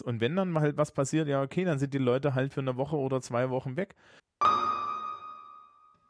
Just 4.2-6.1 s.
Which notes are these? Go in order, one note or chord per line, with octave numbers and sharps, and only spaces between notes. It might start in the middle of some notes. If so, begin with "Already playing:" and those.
D6 D#6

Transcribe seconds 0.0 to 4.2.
Und wenn dann halt was passiert, ja, okay, dann sind die Leute halt für eine Woche oder zwei Wochen weg.